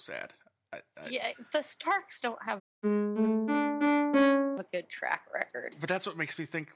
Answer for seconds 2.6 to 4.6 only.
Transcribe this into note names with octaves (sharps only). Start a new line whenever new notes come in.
G#3
A3
D4
D4
C#4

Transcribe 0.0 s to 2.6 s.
sad. I, I, Yeah, the Starks don't have